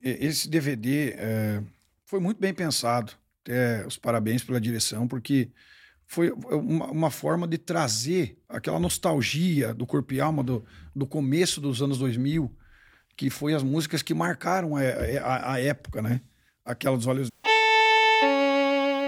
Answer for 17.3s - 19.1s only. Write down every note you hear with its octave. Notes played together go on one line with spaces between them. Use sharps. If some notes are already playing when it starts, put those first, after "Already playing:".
A4
C#4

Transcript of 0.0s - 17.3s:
E- Esse DVD é, foi muito bem pensado. Até os parabéns pela direção, porque foi uma, uma forma de trazer aquela nostalgia do corpo e alma do, do começo dos anos 2000, que foi as músicas que marcaram a, a- a época, né? Aquela dos Olhos